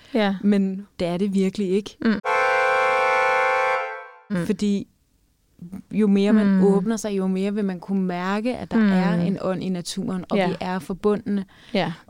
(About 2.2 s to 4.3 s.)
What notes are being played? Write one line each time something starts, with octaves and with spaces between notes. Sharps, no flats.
A4 B4 C5 F5 G5 C#6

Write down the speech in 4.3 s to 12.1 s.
mm. fordi jo mere man Mm. åbner sig, jo mere vil man kunne mærke, at der Mm. er en ånd i naturen, og Ja. ja. vi er forbundne. Ja,